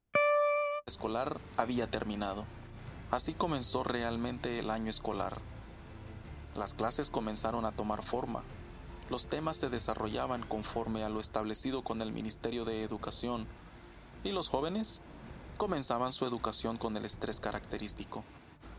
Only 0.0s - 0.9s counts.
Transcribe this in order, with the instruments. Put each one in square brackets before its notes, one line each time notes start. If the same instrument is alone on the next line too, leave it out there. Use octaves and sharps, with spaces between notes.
[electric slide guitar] D5